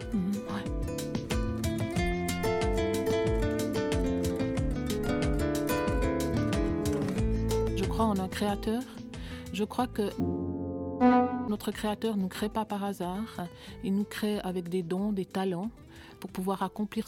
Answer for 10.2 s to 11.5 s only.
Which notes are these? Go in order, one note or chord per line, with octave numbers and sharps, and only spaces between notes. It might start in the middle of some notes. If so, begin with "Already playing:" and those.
Already playing: F#1 F2 F3
B3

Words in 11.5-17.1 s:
notre créateur ne nous crée pas par hasard. Il nous crée avec des dons, des talents pour pouvoir accomplir